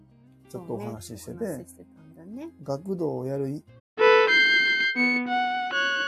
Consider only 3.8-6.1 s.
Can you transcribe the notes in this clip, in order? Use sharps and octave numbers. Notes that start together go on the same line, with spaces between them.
A4 B4
G6 C7
B3 C#7
F#5
C#5 F#6